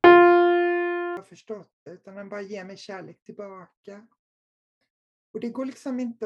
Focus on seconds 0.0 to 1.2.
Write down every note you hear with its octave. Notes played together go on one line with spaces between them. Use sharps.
F4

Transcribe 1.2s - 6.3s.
har förstått det, utan den bara ger mig kärlek tillbaka. Och det går liksom inte